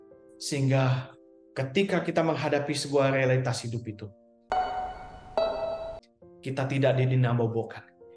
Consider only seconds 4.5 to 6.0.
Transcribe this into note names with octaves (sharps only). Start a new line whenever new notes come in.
F#5
E5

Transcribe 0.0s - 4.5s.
sehingga ketika kita menghadapi sebuah realitas hidup itu,